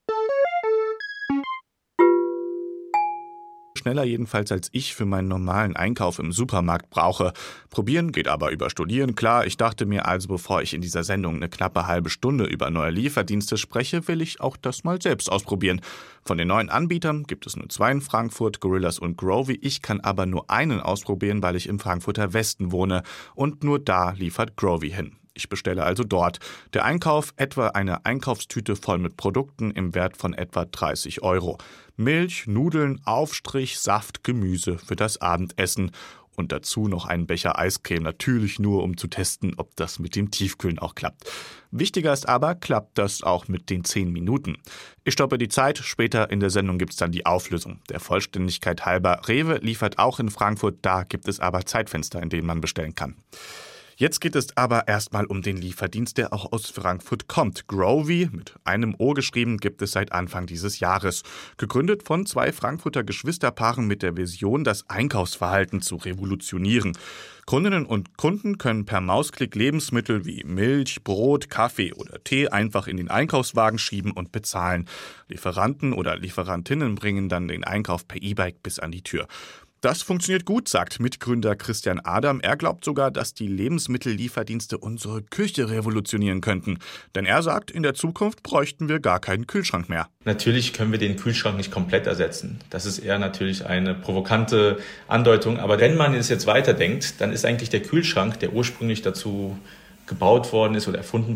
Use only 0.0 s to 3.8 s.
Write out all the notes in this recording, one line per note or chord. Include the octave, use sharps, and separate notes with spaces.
A4
C#5
F5
A4
G#6
C#4
C6
F4 G4 B4
G#5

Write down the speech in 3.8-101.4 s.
Schneller jedenfalls, als ich für meinen normalen Einkauf im Supermarkt brauche. Probieren geht aber über Studieren. Klar, ich dachte mir also, bevor ich in dieser Sendung eine knappe halbe Stunde über neue Lieferdienste spreche, will ich auch das mal selbst ausprobieren. Von den neuen Anbietern gibt es nur zwei in Frankfurt, Gorillas und Grovy. Ich kann aber nur einen ausprobieren, weil ich im Frankfurter Westen wohne. Und nur da liefert Grovy hin. Ich bestelle also dort. Der Einkauf etwa eine Einkaufstüte voll mit Produkten im Wert von etwa 30 Euro. Milch, Nudeln, Aufstrich, Saft, Gemüse für das Abendessen und dazu noch einen Becher Eiscreme, natürlich nur um zu testen, ob das mit dem Tiefkühlen auch klappt. Wichtiger ist aber, klappt das auch mit den 10 Minuten. Ich stoppe die Zeit, später in der Sendung gibt's dann die Auflösung. Der Vollständigkeit halber, Rewe liefert auch in Frankfurt, da gibt es aber Zeitfenster, in denen man bestellen kann. Jetzt geht es aber erstmal um den Lieferdienst, der auch aus Frankfurt kommt. Grovy, mit einem O geschrieben, gibt es seit Anfang dieses Jahres. Gegründet von zwei Frankfurter Geschwisterpaaren mit der Vision, das Einkaufsverhalten zu revolutionieren. Kundinnen und Kunden können per Mausklick Lebensmittel wie Milch, Brot, Kaffee oder Tee einfach in den Einkaufswagen schieben und bezahlen. Lieferanten oder Lieferantinnen bringen dann den Einkauf per E-Bike bis an die Tür. Das funktioniert gut, sagt Mitgründer Christian Adam. Er glaubt sogar, dass die Lebensmittellieferdienste unsere Küche revolutionieren könnten. Denn er sagt, in der Zukunft bräuchten wir gar keinen Kühlschrank mehr. Natürlich können wir den Kühlschrank nicht komplett ersetzen. Das ist eher natürlich eine provokante Andeutung. Aber wenn man es jetzt weiterdenkt, dann ist eigentlich der Kühlschrank, der ursprünglich dazu gebaut worden ist oder erfunden